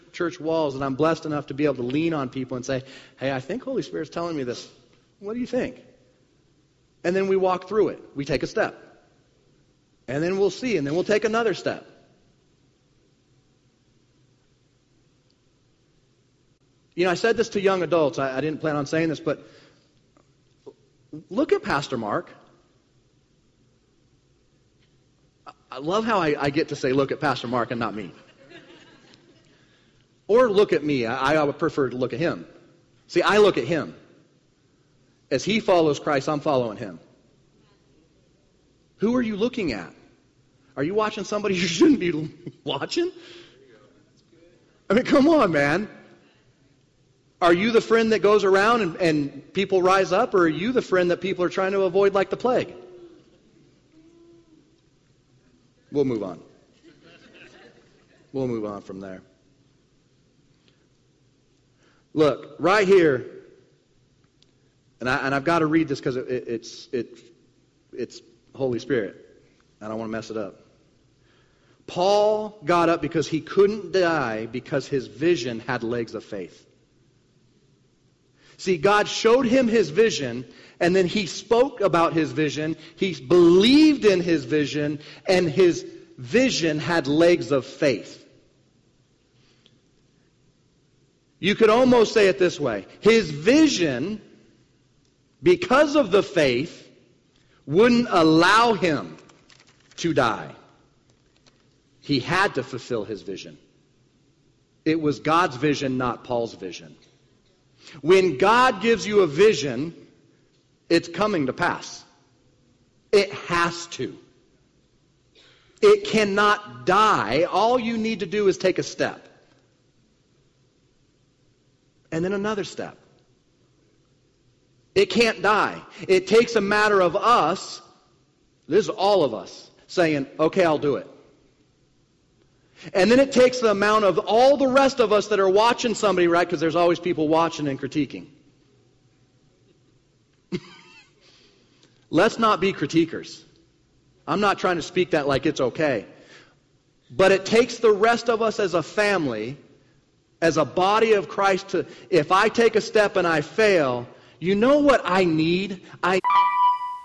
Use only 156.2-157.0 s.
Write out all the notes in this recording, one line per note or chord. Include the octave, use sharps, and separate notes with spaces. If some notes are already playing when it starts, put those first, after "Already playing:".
B5
D6
B5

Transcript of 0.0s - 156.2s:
church walls, and I'm blessed enough to be able to lean on people and say, hey, I think Holy Spirit's telling me this. What do you think? And then we walk through it. We take a step. And then we'll see, and then we'll take another step. You know, I said this to young adults. I, I didn't plan on saying this, but look at Pastor Mark. I love how I, I, get to say, look at Pastor Mark and not me. Or look at me. I, I, would prefer to look at him. See, I look at him. As he follows Christ, I'm following him. Who are you looking at? Are you watching somebody you shouldn't be watching? I mean, come on, man. Are you the friend that goes around and, and people rise up, or are you the friend that people are trying to avoid like the plague? We'll move on. We'll move on from there. Look, right here, and, I, and I've got to read this because it, it, it's, it, it's Holy Spirit. I don't want to mess it up. Paul got up because he couldn't die because his vision had legs of faith. See, God showed him his vision, and then he spoke about his vision. He believed in his vision, and his vision had legs of faith. You could almost say it this way His vision, because of the faith, wouldn't allow him to die. He had to fulfill his vision. It was God's vision, not Paul's vision. When God gives you a vision, it's coming to pass. It has to. It cannot die. All you need to do is take a step. And then another step. It can't die. It takes a matter of us, this is all of us, saying, okay, I'll do it. And then it takes the amount of all the rest of us that are watching somebody, right? Because there's always people watching and critiquing. Let's not be critiquers. I'm not trying to speak that like it's okay. But it takes the rest of us as a family, as a body of Christ, to, if I take a step and I fail, you know what I need? I